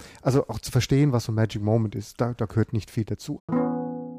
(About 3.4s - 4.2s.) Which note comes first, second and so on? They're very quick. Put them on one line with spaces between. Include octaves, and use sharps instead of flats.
E3 B3 C#4